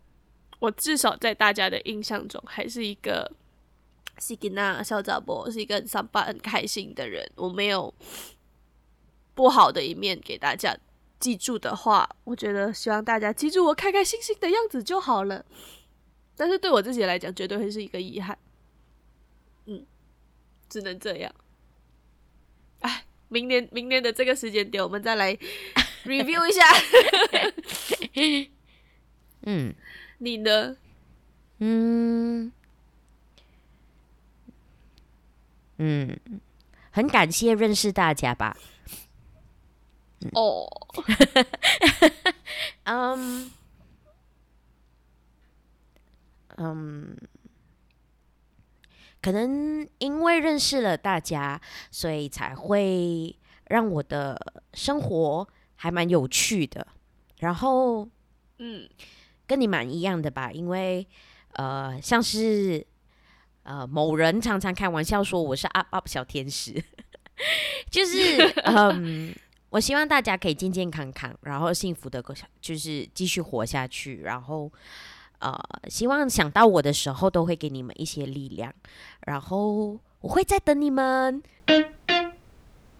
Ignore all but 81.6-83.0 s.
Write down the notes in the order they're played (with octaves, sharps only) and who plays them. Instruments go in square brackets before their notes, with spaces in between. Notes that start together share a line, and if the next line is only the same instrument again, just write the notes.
[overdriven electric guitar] D#4
F4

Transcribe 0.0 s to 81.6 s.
我至少在大家的印象中，还是一个西吉娜小杂波，是一个很上班很开心的人。我没有不好的一面给大家记住的话，我觉得希望大家记住我开开心心的样子就好了。但是对我自己来讲，绝对会是一个遗憾。嗯，只能这样。哎，明年明年的这个时间点，我们再来 review 一下。嗯。你呢？嗯嗯，很感谢认识大家吧。哦，嗯嗯，可能因为认识了大家，所以才会让我的生活还蛮有趣的。然后，嗯。跟你蛮一样的吧，因为呃，像是 呃，某人常常开玩笑说我是 up up 小天使，就是 嗯，我希望大家可以健健康康，然后幸福的，就是继续活下去，然后呃，希望想到我的时候都会给你们一些力量，然后我会在等你们，